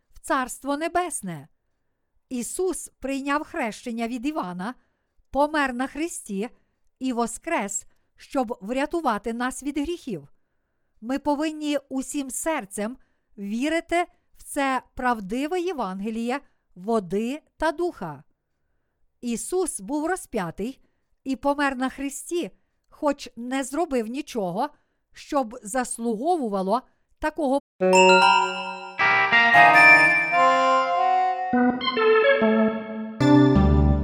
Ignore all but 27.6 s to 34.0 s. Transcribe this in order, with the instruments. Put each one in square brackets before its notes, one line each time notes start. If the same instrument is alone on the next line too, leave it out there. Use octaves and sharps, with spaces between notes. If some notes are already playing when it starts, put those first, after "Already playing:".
[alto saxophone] F#3
[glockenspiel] A#5 E7 F7
F6
[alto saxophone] G5 [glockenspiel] A#5 B5
[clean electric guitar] E4 G4 A#4
[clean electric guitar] A#3 F5 [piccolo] A#6
[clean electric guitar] D3 E3 D#4 [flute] F5 [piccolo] G#5
[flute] A6 [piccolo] D7
[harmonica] C4 F5 C6
F#4
[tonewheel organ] B3
C6
A4
C#5
A3
[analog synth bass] C3 [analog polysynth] D4 A6
[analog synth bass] D2 [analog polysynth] G3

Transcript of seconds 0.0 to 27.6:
в Царство Небесне. Ісус прийняв хрещення від Івана, помер на Христі і воскрес, щоб врятувати нас від гріхів. Ми повинні усім серцем вірити це правдиве Євангеліє, води та духа. Ісус був розп'ятий і помер на Христі, хоч не зробив нічого, щоб заслуговувало такого